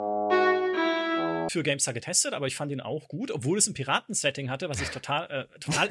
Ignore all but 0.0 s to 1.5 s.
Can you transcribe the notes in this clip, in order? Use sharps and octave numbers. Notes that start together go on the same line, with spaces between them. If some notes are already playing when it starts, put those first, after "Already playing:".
Already playing: G#2
F#4
E4
E2